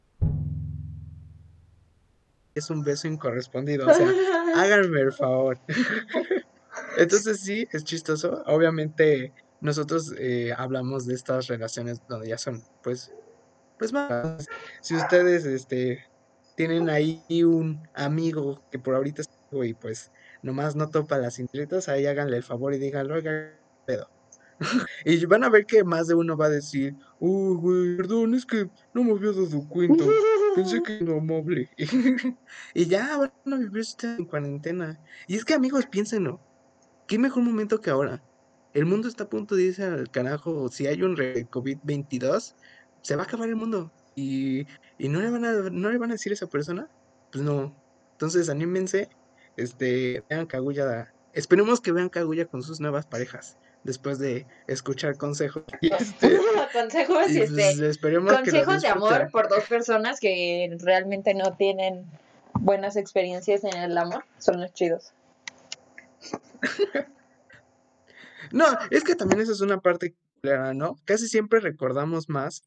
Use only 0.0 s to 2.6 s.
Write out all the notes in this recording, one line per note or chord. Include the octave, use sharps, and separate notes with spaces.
E2 G#2 D3 E3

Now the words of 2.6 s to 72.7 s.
es un beso incorrespondido. O sea, háganme el favor. Entonces sí, es chistoso. Obviamente nosotros eh, hablamos de estas relaciones donde ya son, pues, pues más. Si ustedes, este, tienen ahí un amigo que por ahorita y pues nomás no topa las indirectas, ahí háganle el favor y díganlo, oiga, pedo. Y van a ver que más de uno va a decir, uy, güey, perdón, es que no me había dado cuenta. Pensé que era amable. y ya van a vivir en cuarentena. Y es que, amigos, piénsenlo. ¿Qué mejor momento que ahora? El mundo está a punto de irse al carajo. Si hay un re- COVID-22, se va a acabar el mundo. Y, y no, le van a, no le van a decir a esa persona, pues no. Entonces, anímense este, vean Kaguya, esperemos que vean Kaguya con sus nuevas parejas después de escuchar consejos. Este, consejos, y pues, este, consejos de amor por dos personas que realmente no tienen buenas experiencias en el amor, son los chidos. no, es que también esa es una parte ¿no? Casi siempre recordamos más